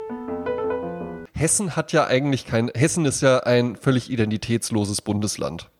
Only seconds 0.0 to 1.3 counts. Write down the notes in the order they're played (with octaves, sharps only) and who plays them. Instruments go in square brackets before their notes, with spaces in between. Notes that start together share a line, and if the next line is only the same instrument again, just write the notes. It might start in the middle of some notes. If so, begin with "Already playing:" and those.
Already playing: [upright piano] A4
B3
F2
F2 B4
A4
F2
B4
F3
E2